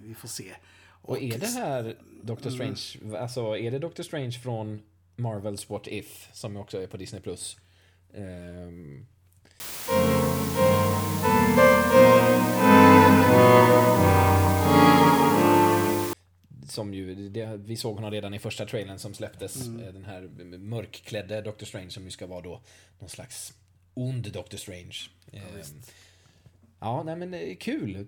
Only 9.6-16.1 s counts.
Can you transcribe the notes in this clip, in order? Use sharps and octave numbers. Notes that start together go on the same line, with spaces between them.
F2 C#3 F#3 A3 A#4 C5
G2 D#3 F#3 A3 A#4 C5
E2 B2 G3 A#3 A4 B4
C5 D5
A#2 F#3 B3 D#4 A#4 C5
G2 E3 G#3 C4 D#4 A4 B4
A#2 F#3 B3 D#4
F#2 D#3 G3
D3 F3 A#3 C#4 G#4 A#4
G#2 F3 A3 D4